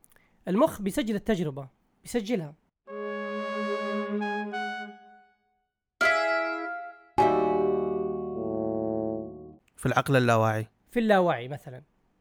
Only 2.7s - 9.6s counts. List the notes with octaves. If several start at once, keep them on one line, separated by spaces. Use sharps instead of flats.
G#3 C#5
G#5
F#5
E4 G#4 E5 F5
D#2 G3 F#4 E5 G#5
A2